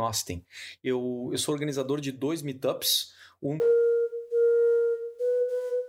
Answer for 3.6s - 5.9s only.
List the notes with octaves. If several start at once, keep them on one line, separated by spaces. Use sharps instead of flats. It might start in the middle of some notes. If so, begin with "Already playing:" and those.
Already playing: A#4
A#4
B4
B4